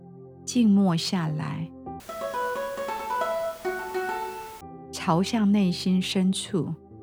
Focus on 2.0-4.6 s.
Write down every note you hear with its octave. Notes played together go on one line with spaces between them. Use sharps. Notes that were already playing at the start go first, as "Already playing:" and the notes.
E5
C#5
B4
C#5
C#5
A4
A4
B4
E5
F#4
A4
F#4
A4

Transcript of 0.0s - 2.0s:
静默下来，